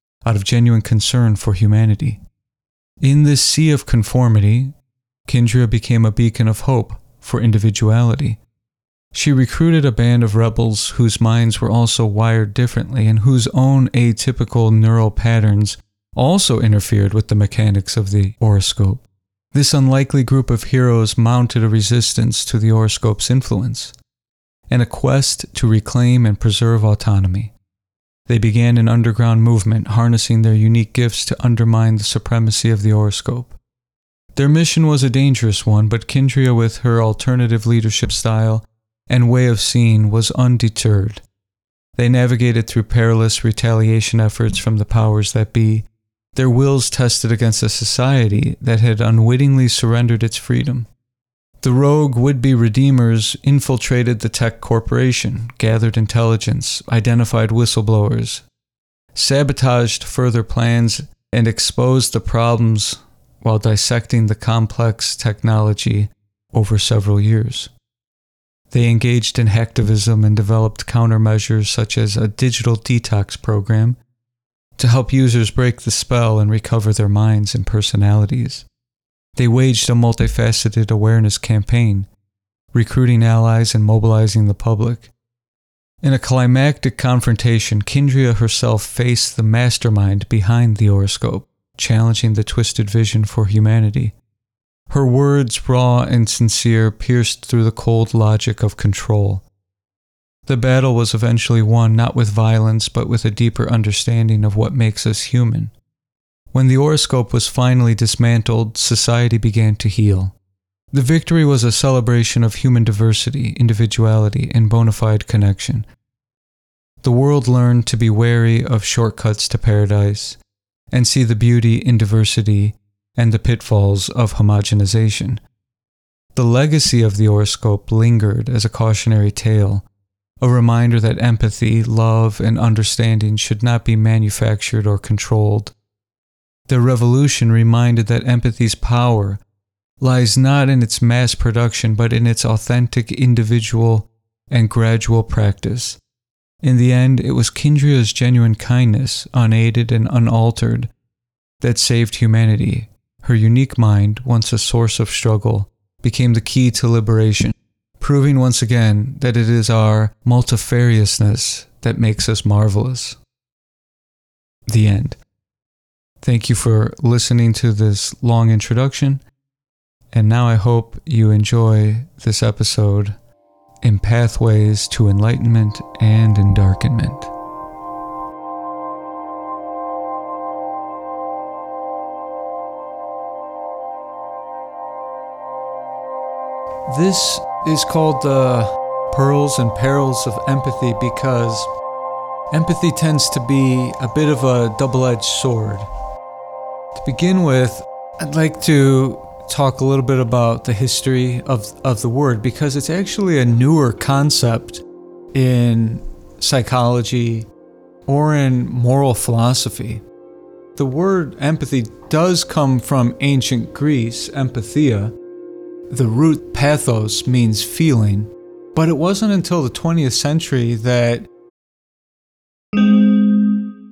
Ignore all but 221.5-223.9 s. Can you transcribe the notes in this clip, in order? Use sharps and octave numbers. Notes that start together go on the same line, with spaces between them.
G#3 C4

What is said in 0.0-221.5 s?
out of genuine concern for humanity. In this sea of conformity, Kindria became a beacon of hope for individuality she recruited a band of rebels whose minds were also wired differently and whose own atypical neural patterns also interfered with the mechanics of the Auroscope. This unlikely group of heroes mounted a resistance to the Auroscope's influence and a quest to reclaim and preserve autonomy. They began an underground movement harnessing their unique gifts to undermine the supremacy of the Auroscope. Their mission was a dangerous one, but Kindria, with her alternative leadership style and way of seeing was undeterred. They navigated through perilous retaliation efforts from the powers that be, their wills tested against a society that had unwittingly surrendered its freedom. The rogue would be redeemers infiltrated the tech corporation, gathered intelligence, identified whistleblowers, sabotaged further plans, and exposed the problems while dissecting the complex technology over several years. They engaged in hacktivism and developed countermeasures such as a digital detox program to help users break the spell and recover their minds and personalities. They waged a multifaceted awareness campaign, recruiting allies and mobilizing the public. In a climactic confrontation, Kindria herself faced the mastermind behind the Auroscope, challenging the twisted vision for humanity. Her words, raw and sincere, pierced through the cold logic of control. The battle was eventually won not with violence, but with a deeper understanding of what makes us human. When the Auroscope was finally dismantled, society began to heal. The victory was a celebration of human diversity, individuality, and bona fide connection. The world learned to be wary of shortcuts to paradise and see the beauty in diversity and the pitfalls of homogenization. The legacy of the Auroscope lingered as a cautionary tale, a reminder that empathy, love, and understanding should not be manufactured or controlled. The revolution reminded that empathy's power lies not in its mass production but in its authentic individual and gradual practice. In the end, it was Kindria's genuine kindness, unaided and unaltered, that saved humanity her unique mind, once a source of struggle, became the key to liberation, proving once again that it is our multifariousness that makes us marvelous. The end. Thank you for listening to this long introduction. And now I hope you enjoy this episode Empathways to Enlightenment and Endarkenment. This is called the Pearls and Perils of Empathy because empathy tends to be a bit of a double edged sword. To begin with, I'd like to talk a little bit about the history of, of the word because it's actually a newer concept in psychology or in moral philosophy. The word empathy does come from ancient Greece, empatheia, the root pathos means feeling, but it wasn't until the 20th century that